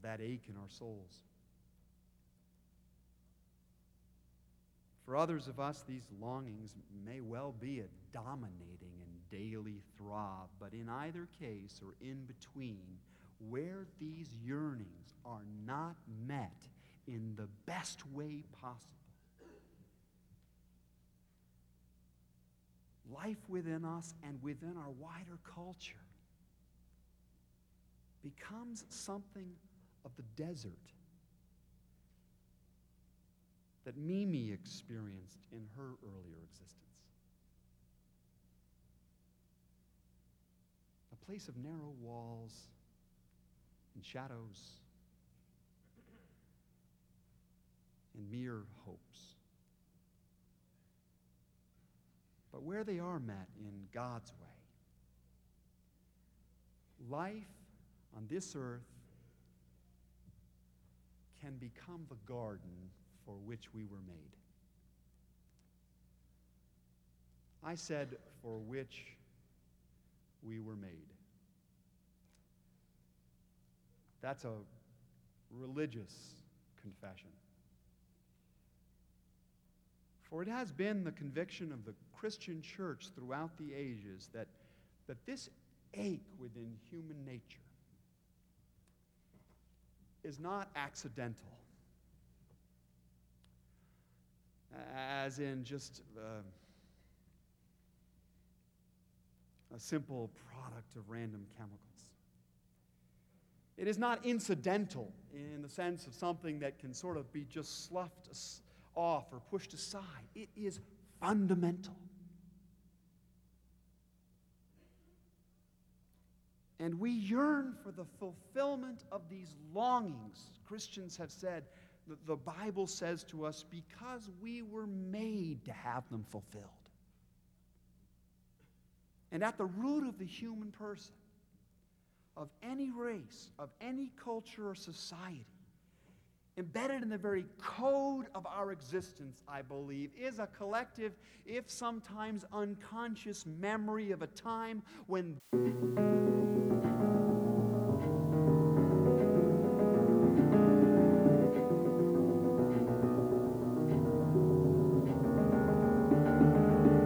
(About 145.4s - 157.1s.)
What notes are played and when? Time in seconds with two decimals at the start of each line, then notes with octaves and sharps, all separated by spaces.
145.53 B2
145.67 B2
145.82 B2
145.97 G#3
146.12 B2
146.27 B2
146.41 B2
146.55 B2
146.70 A#1
146.84 A#1
147.00 G#3
147.14 A#1
147.28 A#1
147.44 A#2
147.58 A#1
147.73 G#3
147.88 F#1
148.02 D#3
148.17 D#3
148.32 D#3
148.47 F#1
148.61 D#3
148.77 F#2
148.91 F#2
149.06 B3
149.20 G#3
149.36 F3
149.50 F3
149.64 B3
149.79 G#3
149.94 A#2
150.08 A#2
150.23 F2
150.38 D3
150.52 G#3
150.67 D4
150.82 D4
150.97 F2
151.12 D4
151.26 D3
151.41 B3
151.56 B3
151.70 F3
151.85 B3
151.99 F3
152.15 G#1
152.29 B3
152.44 B3
152.58 B1
152.73 A#2
152.87 B1
153.02 B1
153.17 B1
153.31 B1
153.46 B1
153.61 B1
153.76 D#3
153.91 F#1
154.05 D#3
154.21 D#3
154.35 F#3
154.50 F#1
154.64 F#1
154.79 F#1
154.93 F1
155.09 D#2
155.24 D#2
155.38 G#3
155.52 D#2
155.68 G#3
155.82 D#2
155.97 D#2
156.11 D3
156.26 D#2
156.41 D3
156.55 G#3
156.70 D#2
156.85 D3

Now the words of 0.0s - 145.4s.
that ache in our souls. For others of us, these longings may well be a dominating and daily throb, but in either case or in between, where these yearnings are not met in the best way possible, life within us and within our wider culture becomes something of the desert that Mimi experienced in her earlier existence. A place of narrow walls and shadows and mere hopes. But where they are met in God's way, life on this earth can become the garden for which we were made. I said, for which we were made. That's a religious confession. For it has been the conviction of the Christian church throughout the ages that, that this ache within human nature is not accidental as in just uh, a simple product of random chemicals. It is not incidental in the sense of something that can sort of be just sloughed off or pushed aside. It is fundamental. And we yearn for the fulfillment of these longings. Christians have said the Bible says to us because we were made to have them fulfilled. And at the root of the human person, of any race, of any culture or society, embedded in the very code of our existence, I believe, is a collective, if sometimes unconscious, memory of a time when